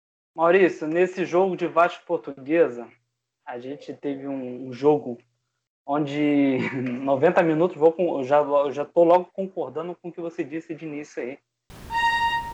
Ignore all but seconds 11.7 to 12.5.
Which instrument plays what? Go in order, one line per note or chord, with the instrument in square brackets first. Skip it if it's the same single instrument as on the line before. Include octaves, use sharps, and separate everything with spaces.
[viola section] A#5